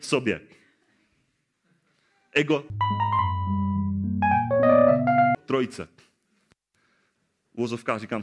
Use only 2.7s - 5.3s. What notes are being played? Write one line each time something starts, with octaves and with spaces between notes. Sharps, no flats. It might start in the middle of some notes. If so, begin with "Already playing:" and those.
Already playing: G#2
B5
G#3
A#5
C6
F#2 B5
G3
E3
A#3
G#5
A#2 G5
C#5
B3 D#5
D5
C#3 E5
F5
F5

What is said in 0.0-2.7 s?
sobě. Ego